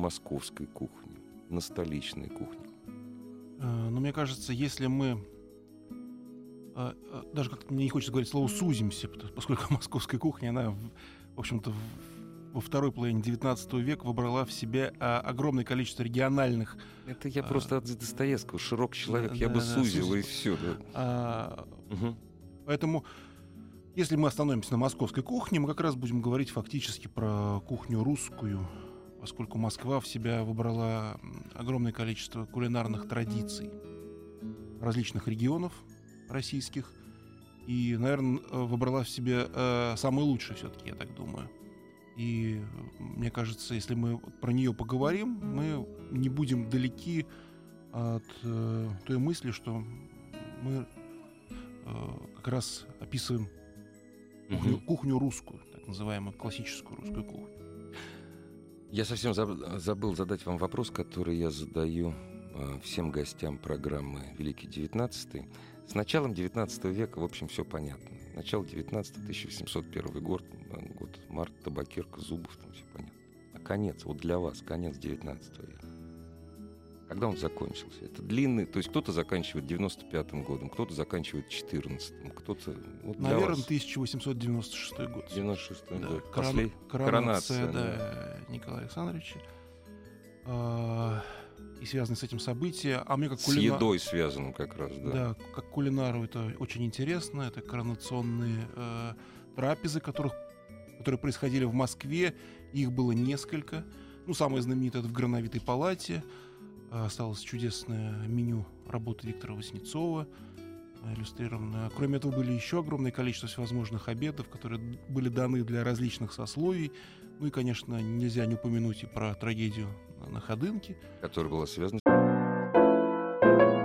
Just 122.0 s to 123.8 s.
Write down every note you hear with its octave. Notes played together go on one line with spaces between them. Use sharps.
B2 F#3 A#3 D4 C5
F3 A3 C#4 E4 B4
A#2 F3 G#3 B3 E4 C5
C#5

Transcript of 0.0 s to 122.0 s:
московской кухне, на столичной кухне? Э, ну, мне кажется, если мы э, э, даже как-то мне не хочется говорить слово «сузимся», поскольку московская кухня, она в общем-то, во второй половине XIX века выбрала в себе а, огромное количество региональных... Это я а, просто от Достоевского, широк человек, да, я бы да, сузил, сузил, и все. Да. А, угу. Поэтому, если мы остановимся на московской кухне, мы как раз будем говорить фактически про кухню русскую, поскольку Москва в себя выбрала огромное количество кулинарных традиций различных регионов российских, и, наверное, выбрала в себе э, самый лучший все-таки, я так думаю. И мне кажется, если мы про нее поговорим, мы не будем далеки от э, той мысли, что мы э, как раз описываем кухню, Мгм. кухню русскую, так называемую классическую русскую кухню. Я совсем заб- забыл задать вам вопрос, который я задаю э, всем гостям программы «Великий девятнадцатый». С началом 19 века, в общем, все понятно. Начало 19 1801 год, э, год март, табакерка, зубов, там все понятно. А конец, вот для вас, конец 19 века. Когда он закончился? Это длинный, то есть кто-то заканчивает 95-м годом, кто-то заканчивает 14-м, кто-то... Вот Наверное, вас. 1896 год. 96-й Да, год. корон- После- коронация, коронация, да, Николая Александровича. А, и связаны с этим события. А мне как С кулина- едой связанным как раз, да. Да, как кулинару это очень интересно. Это коронационные э, трапезы, которых, которые происходили в Москве. Их было несколько. Ну, самое знаменитое это в Грановитой палате. А, Осталось чудесное меню работы Виктора Васнецова, э, иллюстрированное. Кроме этого, были еще огромное количество всевозможных обедов, которые были даны для различных сословий. Ну и, конечно, нельзя не упомянуть и про трагедию на- на Ходынке. которая была связана